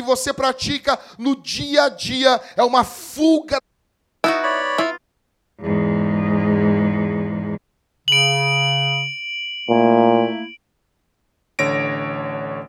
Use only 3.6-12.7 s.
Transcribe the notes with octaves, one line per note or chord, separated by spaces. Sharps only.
B3 D#4 E4 F#4
C#5 D5 B5
E4 F4
E2 G#2
C#3 D7 F#7
A#2 A3 A#3 E4
A1 D3 C#5 A#6 D7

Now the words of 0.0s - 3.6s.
você pratica no dia a dia é uma fuga